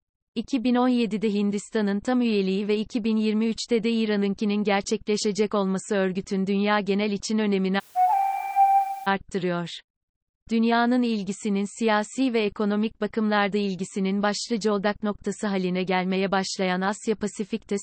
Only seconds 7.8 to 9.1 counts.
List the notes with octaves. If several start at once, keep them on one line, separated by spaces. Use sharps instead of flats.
F#5
A5
G5